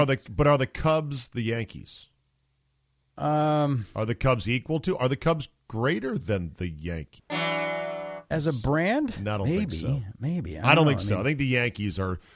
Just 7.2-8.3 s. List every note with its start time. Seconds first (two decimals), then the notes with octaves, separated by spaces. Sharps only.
7.30 E3 F#3 D4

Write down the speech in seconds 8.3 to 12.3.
as a brand? No, I don't think maybe, so. maybe. I don't know. think so. mean- I think the Yankees are